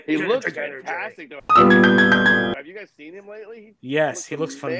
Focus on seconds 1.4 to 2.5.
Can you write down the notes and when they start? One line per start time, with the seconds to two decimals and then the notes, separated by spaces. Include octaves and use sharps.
1.49 D#6
1.56 A#2 G3 B3 E6
1.70 G#6
1.84 G6
1.98 G#6
2.12 G6
2.26 G#6